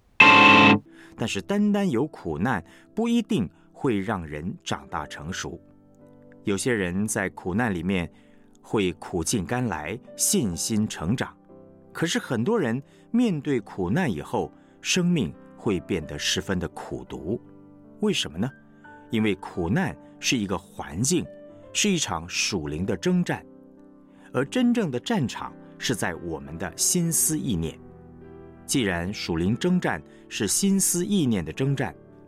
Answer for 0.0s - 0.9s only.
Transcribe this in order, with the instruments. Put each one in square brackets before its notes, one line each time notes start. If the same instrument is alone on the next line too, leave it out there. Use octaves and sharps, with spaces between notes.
[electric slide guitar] G#2 D3 C#4 C5 A5